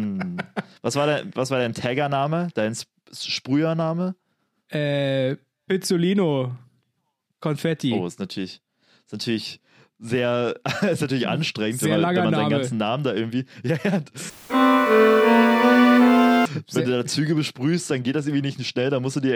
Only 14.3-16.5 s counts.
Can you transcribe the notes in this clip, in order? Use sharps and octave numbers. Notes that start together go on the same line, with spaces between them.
C4 F#4 B4 D5
A3
A#3
B3
F4 A4 C5 F5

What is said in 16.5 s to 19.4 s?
wenn du da Züge besprühst, dann geht das irgendwie nicht schnell, da musst du dir